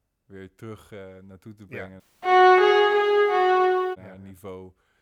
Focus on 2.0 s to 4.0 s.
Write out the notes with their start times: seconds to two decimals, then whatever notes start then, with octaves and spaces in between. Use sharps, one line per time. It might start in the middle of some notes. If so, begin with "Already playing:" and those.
2.25 F#4
2.61 G#4
2.95 G#4
3.31 F#4